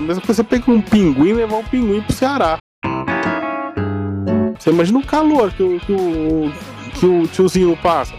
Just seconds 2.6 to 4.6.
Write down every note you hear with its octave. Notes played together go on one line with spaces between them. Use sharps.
C2 C3 E4
A#3 B3 C#4 E4 G4
D#4 E5 F5
C#4
G2 G#4
A3 F#4 C#5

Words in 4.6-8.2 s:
Você imagina o calor que, que o que o tiozinho passa.